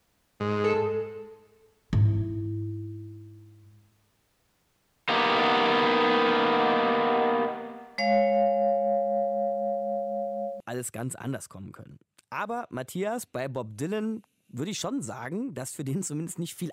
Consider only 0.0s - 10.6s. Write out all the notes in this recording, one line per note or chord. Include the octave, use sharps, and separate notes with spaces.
G#2
A4
G#2 E4
A#3 B3 D#4 G4
G#3 C#5 F5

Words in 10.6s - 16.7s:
alles ganz anders kommen können. Aber Matthias, bei Bob Dylan würde ich schon sagen, dass für den zumindest nicht viel